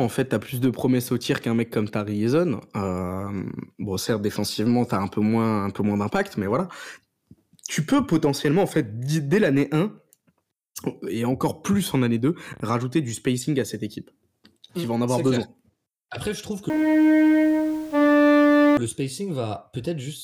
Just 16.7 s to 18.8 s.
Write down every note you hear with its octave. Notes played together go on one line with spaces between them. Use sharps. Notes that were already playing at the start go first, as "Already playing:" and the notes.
Already playing: D#4
D4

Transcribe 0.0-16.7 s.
En fait, t'as plus de promesses au tir qu'un mec comme Tari Eason. Euh, bon, certes, défensivement, t'as un peu moins, un peu moins d'impact, mais voilà. Tu peux potentiellement, en fait, dès l'année 1, et encore plus en année 2, rajouter du spacing à cette équipe. Qui va en avoir besoin. clair. Après, je trouve que